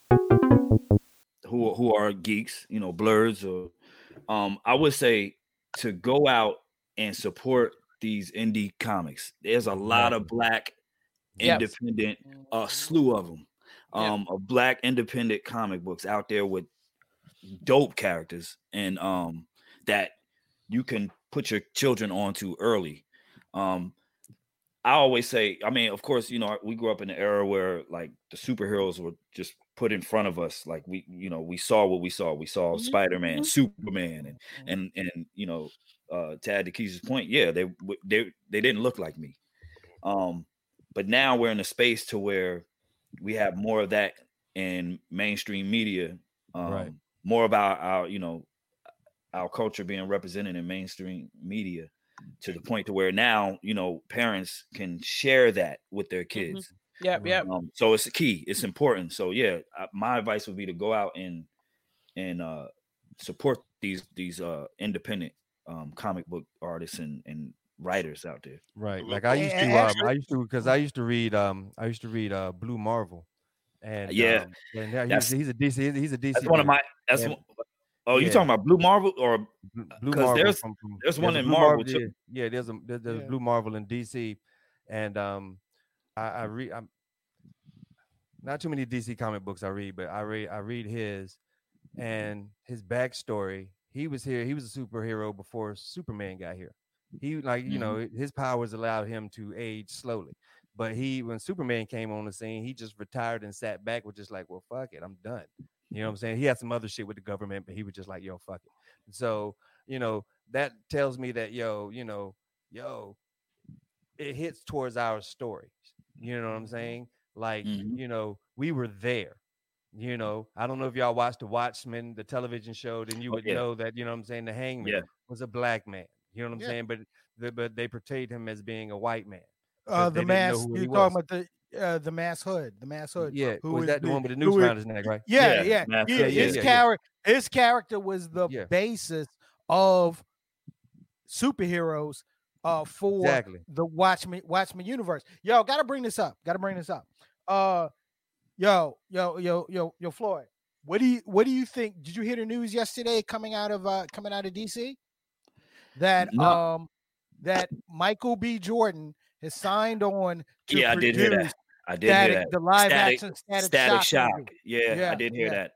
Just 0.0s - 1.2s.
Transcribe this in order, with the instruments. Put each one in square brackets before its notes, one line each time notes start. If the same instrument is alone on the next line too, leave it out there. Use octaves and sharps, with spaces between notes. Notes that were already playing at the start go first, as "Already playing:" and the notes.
[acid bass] B2 [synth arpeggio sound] F#4 G#4
[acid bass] A#2 [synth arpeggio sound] F4 G4
[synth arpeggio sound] C4
[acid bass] A#2 [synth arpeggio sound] B3 C#4
[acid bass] A2
G#2